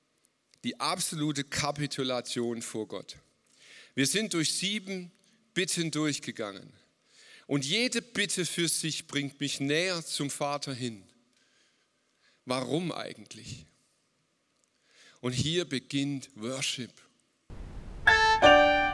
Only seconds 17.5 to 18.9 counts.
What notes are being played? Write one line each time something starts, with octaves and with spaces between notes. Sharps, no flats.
A4 A5 G#6 A6
D4 D5 F#5 G5 G6 F7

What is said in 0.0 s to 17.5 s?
die absolute Kapitulation vor Gott. Wir sind durch sieben Bitten durchgegangen. Und jede Bitte für sich bringt mich näher zum Vater hin. Warum eigentlich? Und hier beginnt Worship,